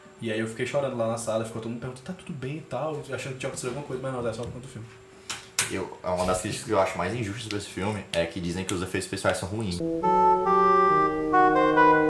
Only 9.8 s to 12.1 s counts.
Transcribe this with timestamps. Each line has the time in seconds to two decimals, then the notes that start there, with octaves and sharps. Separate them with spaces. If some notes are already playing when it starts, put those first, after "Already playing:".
Already playing: E3
10.03 F#3 A4
10.46 F#3 G4
10.89 D#3
11.33 F#4
11.55 C5
11.76 B4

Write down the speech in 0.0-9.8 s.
E aí eu fiquei chorando lá na sala, ficou todo mundo perguntando, tá tudo bem e tal, achando que tinha acontecido alguma coisa, mas não, é só por conta do filme. Eu, uma das críticas que eu acho mais injustas desse filme é que dizem que os efeitos especiais são ruins.